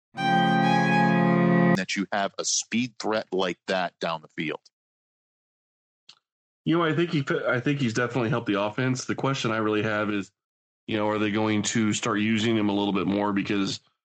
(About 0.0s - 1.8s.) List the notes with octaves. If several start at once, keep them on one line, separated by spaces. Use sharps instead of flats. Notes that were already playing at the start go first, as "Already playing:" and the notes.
C#3 F3 A3 G5
G#5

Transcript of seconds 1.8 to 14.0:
that you have a speed threat like that down the field? You know, I think he, I think he's definitely helped the offense. The question I really have is, you know, are they going to start using him a little bit more because